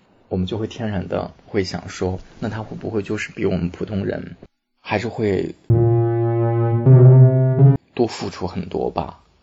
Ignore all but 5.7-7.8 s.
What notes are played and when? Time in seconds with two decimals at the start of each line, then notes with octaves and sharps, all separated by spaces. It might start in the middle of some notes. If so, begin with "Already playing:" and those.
Already playing: A#2
6.86 C3
6.95 B2
7.06 C3
7.58 C#3